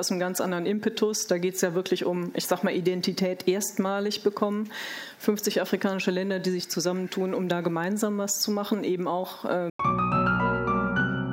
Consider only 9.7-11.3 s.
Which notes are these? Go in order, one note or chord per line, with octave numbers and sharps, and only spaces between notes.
C#6
B1 D6
D#6
B1 E6
F6
A#3 B5
G3 D6
C3 F#6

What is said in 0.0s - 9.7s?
aus einem ganz anderen Impetus, da geht es ja wirklich um, ich sag mal, Identität erstmalig bekommen. 50 afrikanische Länder, die sich zusammentun, um da gemeinsam was zu machen, eben auch äh,